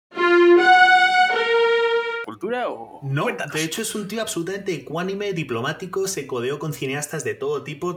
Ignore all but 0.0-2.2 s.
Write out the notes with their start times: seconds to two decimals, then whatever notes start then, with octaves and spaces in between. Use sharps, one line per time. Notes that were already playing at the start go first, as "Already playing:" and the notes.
0.17 F4
0.59 F#5
1.34 A#4